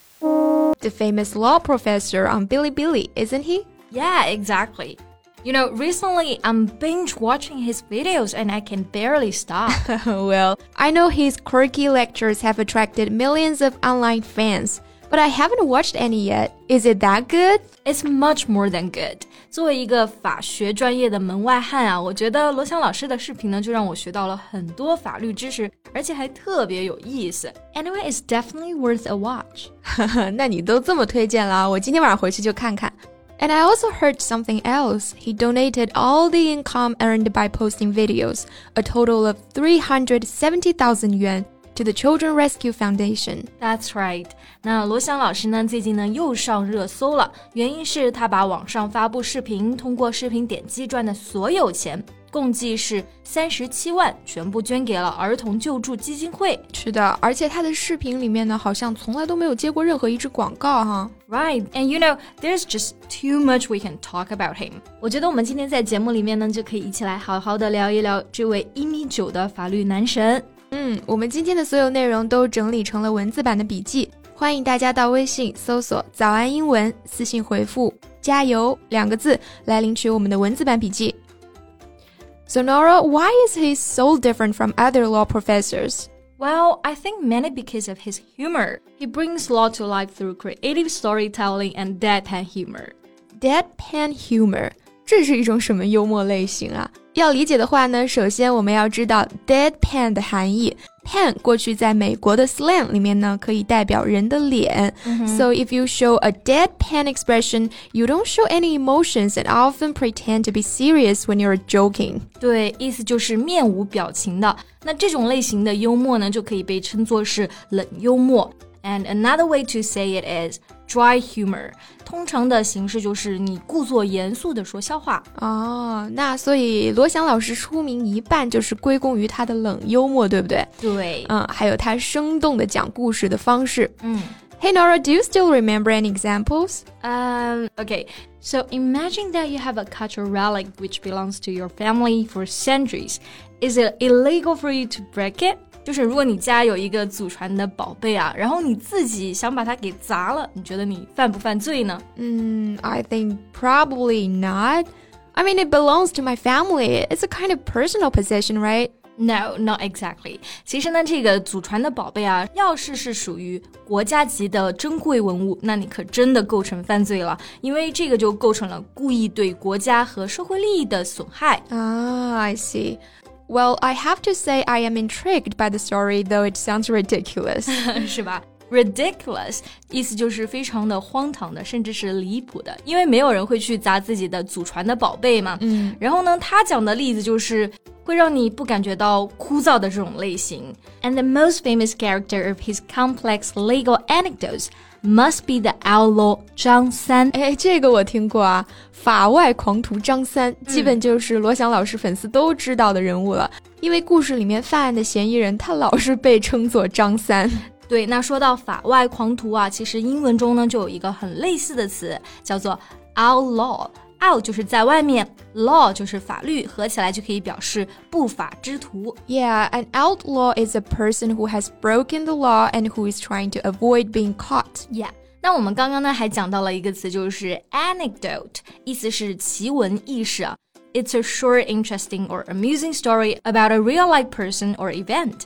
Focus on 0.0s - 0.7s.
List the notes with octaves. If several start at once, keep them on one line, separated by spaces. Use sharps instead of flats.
C#4 D#4